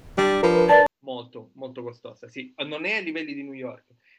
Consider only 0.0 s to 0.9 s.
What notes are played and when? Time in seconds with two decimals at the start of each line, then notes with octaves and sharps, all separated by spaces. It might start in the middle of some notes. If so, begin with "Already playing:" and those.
0.18 G3 D4
0.43 F3 A#4 B4
0.69 D5 A5